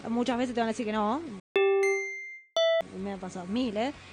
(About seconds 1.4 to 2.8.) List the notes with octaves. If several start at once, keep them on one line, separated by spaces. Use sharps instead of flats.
G4
C7
E5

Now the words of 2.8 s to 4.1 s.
me ha pasado miles.